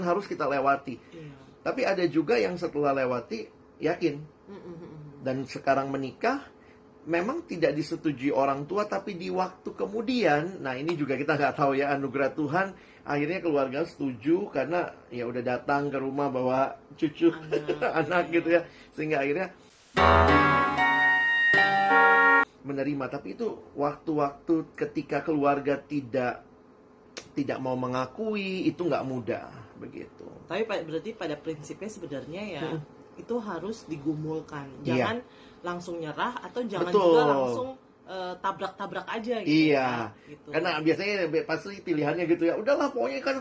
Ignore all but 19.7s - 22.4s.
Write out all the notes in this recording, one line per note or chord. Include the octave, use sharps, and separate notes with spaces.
E2 F#3 G3 C#5
D3 G3 B3 C#4
F#5 A#5
G3 G5
C#4 A#4